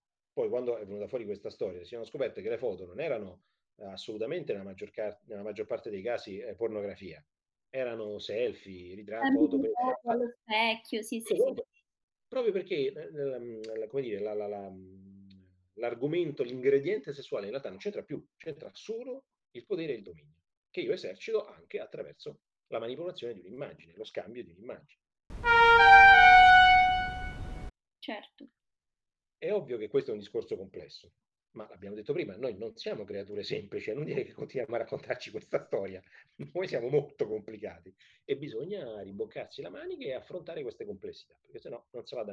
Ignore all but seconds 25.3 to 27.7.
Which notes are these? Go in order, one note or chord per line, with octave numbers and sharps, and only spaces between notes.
A#4
G5
F#5